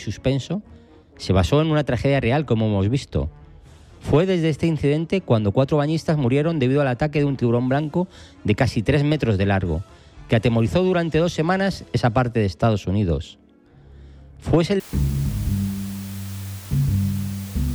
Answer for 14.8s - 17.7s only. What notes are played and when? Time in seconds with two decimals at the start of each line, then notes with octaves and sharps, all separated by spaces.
14.93 F1 C#2
15.25 G#1
15.46 G2
16.71 C#3 B3
16.87 G2
17.55 C#2 B3